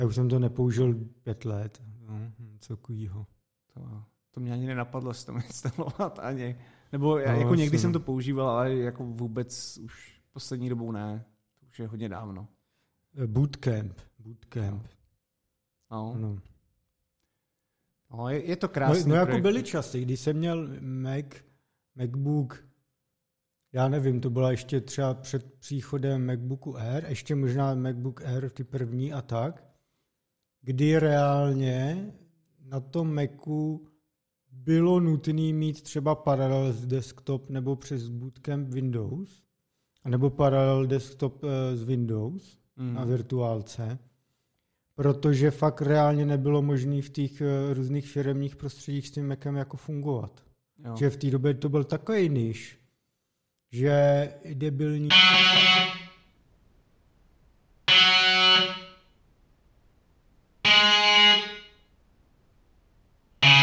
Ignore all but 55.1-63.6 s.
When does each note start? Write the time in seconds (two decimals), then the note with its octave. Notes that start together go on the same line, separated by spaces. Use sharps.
55.11 F#3
55.34 F#3
55.57 F#3
57.89 F#3
60.66 G#3
63.43 C#3